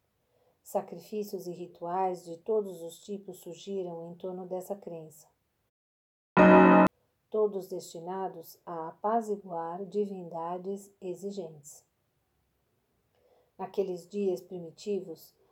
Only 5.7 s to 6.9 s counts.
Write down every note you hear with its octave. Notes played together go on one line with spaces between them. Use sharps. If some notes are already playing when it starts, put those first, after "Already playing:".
F#1 F#3 C#4 D#4 D#5